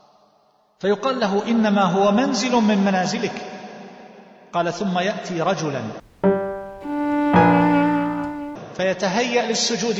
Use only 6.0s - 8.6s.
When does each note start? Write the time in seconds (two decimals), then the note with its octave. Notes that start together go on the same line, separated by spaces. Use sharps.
6.24 G3
6.85 D4
7.33 A#1 B4 G#5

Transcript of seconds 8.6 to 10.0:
فيتهيأ للسجود